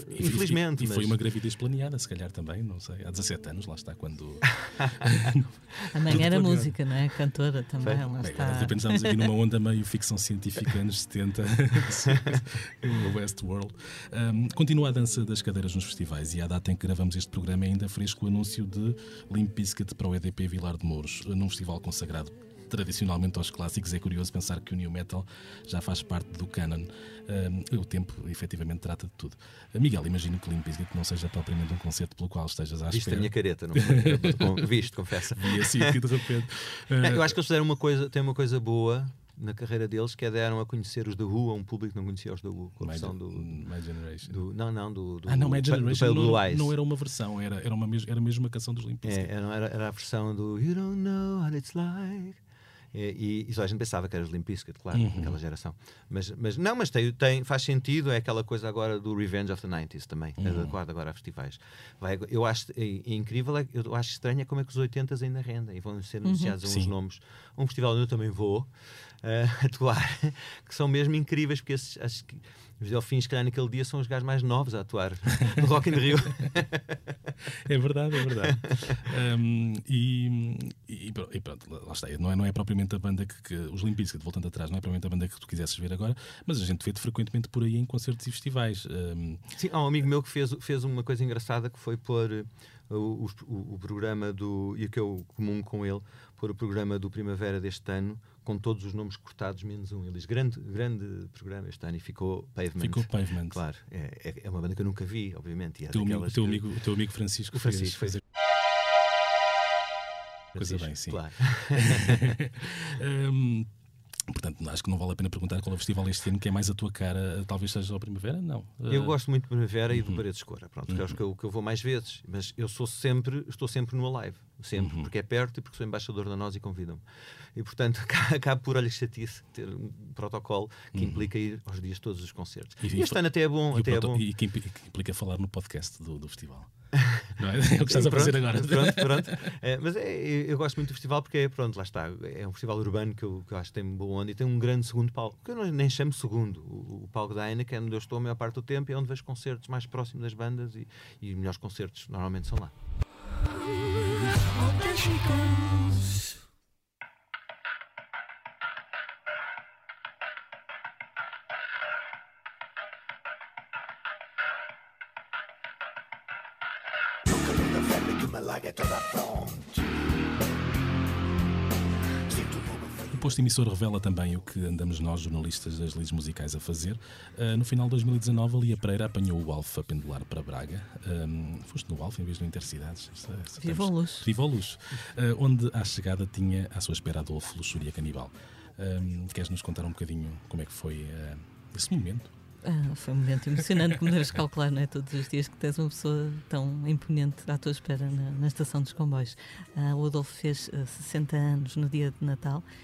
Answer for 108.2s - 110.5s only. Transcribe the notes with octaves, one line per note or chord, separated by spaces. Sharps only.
D#5 F5 G5 B5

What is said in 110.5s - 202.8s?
coisa bem, sim. Claro. um, Portanto, acho que não vale a pena perguntar qual é o festival este ano que é mais a tua cara, talvez seja a Primavera, não. Eu uh... gosto muito de Primavera uhum. e do Paredes Cora, pronto, uhum. que é o que eu vou mais vezes, mas eu sou sempre, estou sempre no Alive, sempre, uhum. porque é perto e porque sou embaixador da nós e convidam-me. E portanto, acabo por, olha, chatice, ter um protocolo que uhum. implica ir aos dias todos os concertos. E, e este ano até é bom, e até é bom. E que implica falar no podcast do, do festival. Não é? é o que estás a fazer agora. Pronto, pronto. É, mas é, eu gosto muito do festival porque é, pronto, lá está. É um festival urbano que eu, que eu acho que tem boa onda e tem um grande segundo palco, que eu não, nem chamo segundo. O, o palco da ANA, que é onde eu estou a maior parte do tempo, é onde vejo concertos mais próximos das bandas e, e os melhores concertos normalmente são lá. O posto emissor revela também o que andamos nós, jornalistas das lides musicais, a fazer. Uh, no final de 2019, a Lia Pereira apanhou o Alfa pendular para Braga. Um, foste no Alfa em vez do Intercidades. Viva o luxo. Viva luxo. Uh, onde à chegada tinha à sua espera Adolfo Luxúria Canibal. Um, queres nos contar um bocadinho como é que foi uh, esse momento? Ah, foi um momento emocionante, como deves calcular, não é? Todos os dias que tens uma pessoa tão imponente à tua espera na, na estação dos comboios. Ah, o Adolfo fez 60 anos no dia de Natal